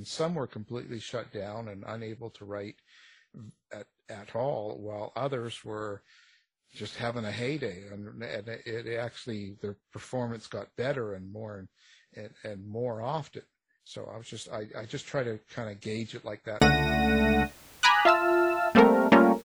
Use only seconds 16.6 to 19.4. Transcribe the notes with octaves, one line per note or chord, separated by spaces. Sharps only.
C#2 D3 A3 F#5 A#6 D#7
G#5 A#5 B5 D6 D#6 F#6
F4 E5 A5 E6 F6
G3 A3 A#3 C4 A4 A#4
G3 A3 A#3 C#4 F4 A#4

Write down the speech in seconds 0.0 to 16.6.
some were completely shut down and unable to write at, at all, while others were just having a heyday and, and it, it actually their performance got better and more and, and more often so i was just I, I just try to kind of gauge it like that